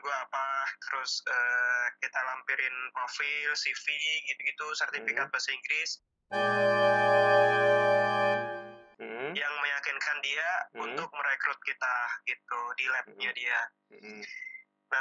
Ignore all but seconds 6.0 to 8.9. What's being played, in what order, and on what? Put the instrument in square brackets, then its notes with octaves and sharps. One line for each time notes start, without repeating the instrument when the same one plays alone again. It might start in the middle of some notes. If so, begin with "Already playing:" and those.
[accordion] A#2 G#3 D5 G5 G#5 G6